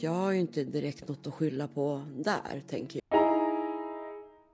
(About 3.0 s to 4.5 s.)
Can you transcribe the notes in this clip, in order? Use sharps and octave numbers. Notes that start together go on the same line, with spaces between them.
D#4 E4 G#4 A#5